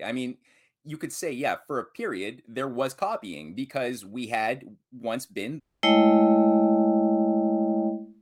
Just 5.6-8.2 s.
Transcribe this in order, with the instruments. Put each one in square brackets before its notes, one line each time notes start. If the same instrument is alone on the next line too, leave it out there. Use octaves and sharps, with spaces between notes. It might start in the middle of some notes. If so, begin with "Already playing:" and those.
[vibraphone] G#3 A3 E4 C#5 D#5 G5